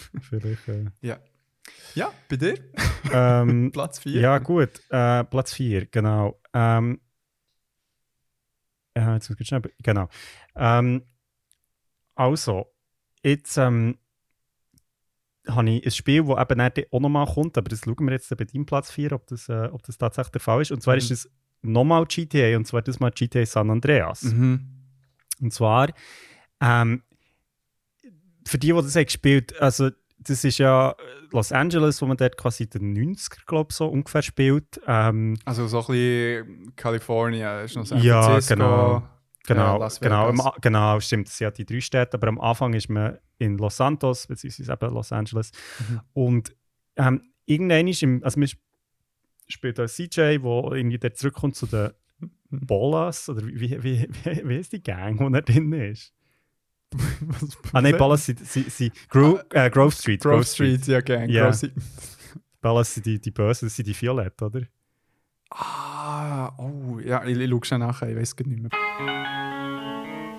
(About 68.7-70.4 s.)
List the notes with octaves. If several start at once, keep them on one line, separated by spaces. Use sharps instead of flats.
G#3 G#4
C#3
F#5
C#3 G#5
C#4
A3
D#3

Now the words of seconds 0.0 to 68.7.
Vielleicht, äh. Ja. Ja, bei dir? ähm, Platz 4. ja gut, äh, Platz 4, genau. Ähm, ja, jetzt muss ich schnell, genau. Ähm, also, jetzt ähm, habe ich ein Spiel, das eben auch nochmal kommt, aber das schauen wir jetzt bei deinem Platz 4, ob das, äh, ob das tatsächlich der Fall ist. Und zwar Mhm. ist es nochmal GTA, und zwar das mal GTA San Andreas. Mhm. Und zwar, ähm, für die, die das haben gespielt also das ist ja Los Angeles, wo man dort quasi den 90er, glaube ich, so ungefähr spielt. Ähm, Also so ein bisschen Kalifornien, ist noch San Ja, Francisco. genau. genau, Ja, Las genau, Vegas. am A- genau, stimmt, das sind ja die drei Städte, aber am Anfang ist man in Los Santos, beziehungsweise eben Los Angeles. Mhm. Und ähm, irgendwann ist im, also man sp- spielt als CJ, wo irgendwie der zurückkommt zu den Ballas, oder wie, wie, wie, wie, ist die Gang, wo er drin ist? Ah nein, Ballas sind, sind, sind Gro äh, Grove Street. Grove Street, ja, gang. Ja. Grove Street. Ballas sind die, die Bösen, das sind die Violetten, oder? Ah, oh, ja, ich, ich schaue schon nachher, ich weiß gar nicht mehr.